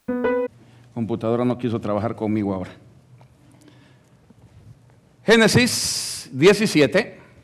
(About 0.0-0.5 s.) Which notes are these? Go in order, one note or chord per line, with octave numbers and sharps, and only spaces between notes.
B3
C4 B4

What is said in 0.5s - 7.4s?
computadora no quiso trabajar conmigo ahora. Génesis 17,